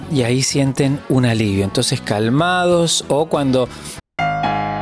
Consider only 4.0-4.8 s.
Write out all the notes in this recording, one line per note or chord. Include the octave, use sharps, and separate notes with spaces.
G#1 F5
G#2 G#5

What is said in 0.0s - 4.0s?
Y ahí sienten un alivio. Entonces calmados o cuando